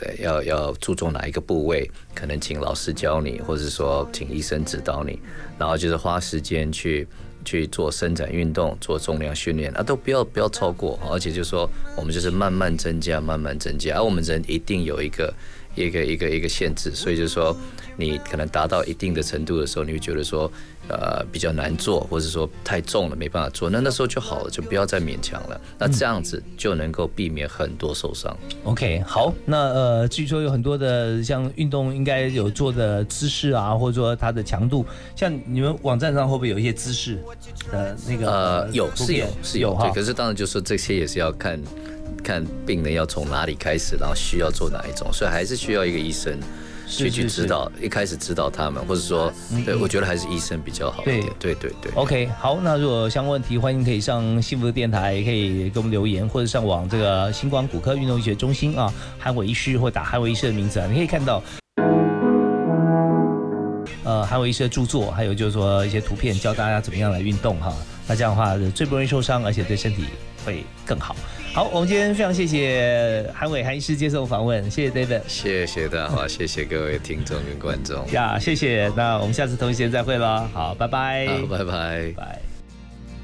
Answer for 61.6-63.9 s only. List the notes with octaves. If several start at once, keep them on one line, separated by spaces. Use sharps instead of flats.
G#2 E3
D#3 G#3 B3
G#2 E3
D#3 G#3 B3
G#2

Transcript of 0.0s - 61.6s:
要要注重哪一个部位，可能请老师教你，或者说请医生指导你，然后就是花时间去。去做伸展运动，做重量训练啊，都不要不要超过，而且就是说我们就是慢慢增加，慢慢增加，而我们人一定有一个一个一个一个限制，所以就是说你可能达到一定的程度的时候，你会觉得说呃比较难做，或者说太重了没办法做，那那时候就好了，就不要再勉强了，那这样子就能够避免很多受伤。OK，好，那呃，据说有很多的像运动应该有做的姿势啊，或者说它的强度，像你们网站上会不会有一些姿势的那个呃，有是有是有，哈。对，可是当然就是说这些也是要看看病人要从哪里开始，然后需要做哪一种，所以还是需要一个医生去是是是去指导，一开始指导他们，或者说，对我觉得还是医生比较好一点，对对对。OK，好，那如果有相关问题，欢迎可以上幸福的电台，可以给我们留言，或者上网这个星光骨科运动医学中心啊，韩伟医师或打韩伟医师的名字啊，你可以看到